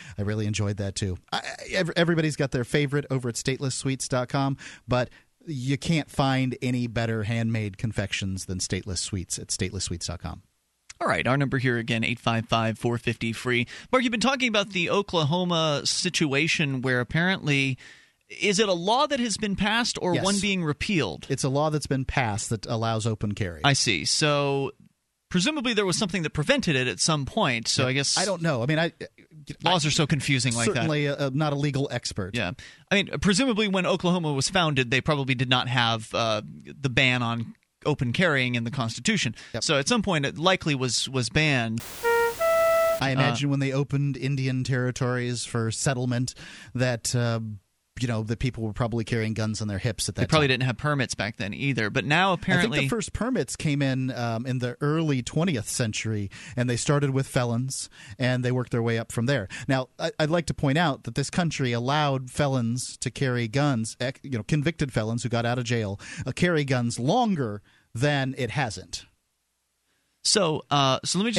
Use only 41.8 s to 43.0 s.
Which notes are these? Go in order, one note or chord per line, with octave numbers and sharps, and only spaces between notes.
A#4
E5